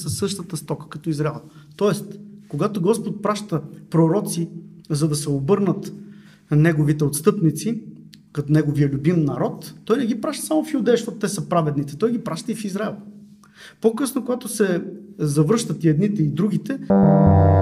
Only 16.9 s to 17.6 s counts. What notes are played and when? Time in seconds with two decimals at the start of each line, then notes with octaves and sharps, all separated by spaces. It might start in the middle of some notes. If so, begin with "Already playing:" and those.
Already playing: G2 G3
17.03 D#3
17.26 F#2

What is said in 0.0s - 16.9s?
са същата стока като Израел. Тоест, когато Господ праща пророци, за да се обърнат на неговите отстъпници, като неговия любим народ, той не ги праща само в Юдея, защото те са праведните. Той ги праща и в Израел. По-късно, когато се завръщат и едните и другите,